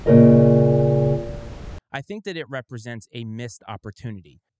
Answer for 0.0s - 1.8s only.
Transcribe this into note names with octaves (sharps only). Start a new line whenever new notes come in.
A#2 C#3 A#4 D#5